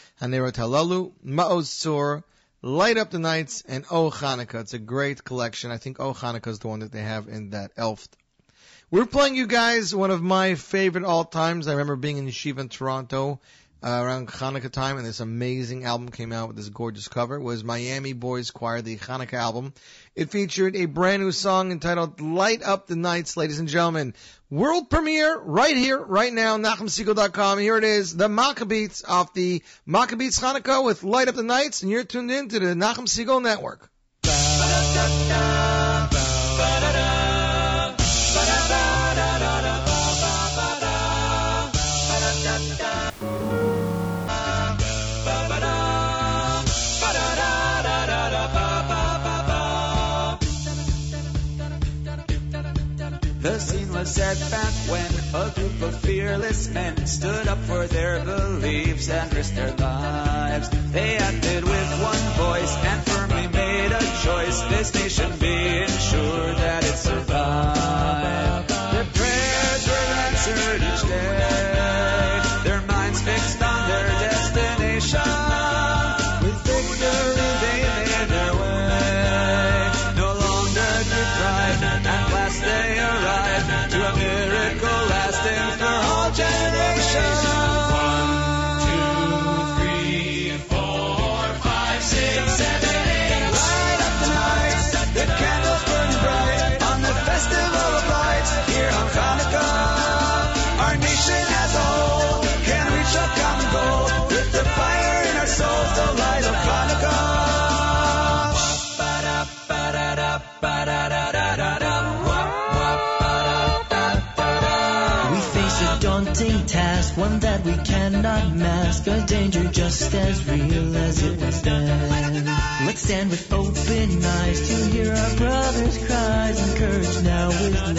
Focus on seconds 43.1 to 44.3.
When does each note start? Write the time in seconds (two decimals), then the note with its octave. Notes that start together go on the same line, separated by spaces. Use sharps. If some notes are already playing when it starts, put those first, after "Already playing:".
43.21 G#2 C#5
43.40 A#1
43.50 A#4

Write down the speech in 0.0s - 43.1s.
Hanera Talalu. Ma'oz Sur. Light Up the Nights, and Oh Hanukkah. It's a great collection. I think Oh Hanukkah is the one that they have in that Elf. We're playing you guys one of my favorite all times. I remember being in Yeshiva in Toronto uh, around Hanukkah time, and this amazing album came out with this gorgeous cover. Was Miami Boys Choir, the Hanukkah album. It featured a brand new song entitled "Light Up the Nights," ladies and gentlemen. World premiere right here, right now, NachumSegal.com. Here it is, the Maccabeats off the Maccabeats Hanukkah with Light Up the Nights, and you're tuned in to the Nachum Segal Network.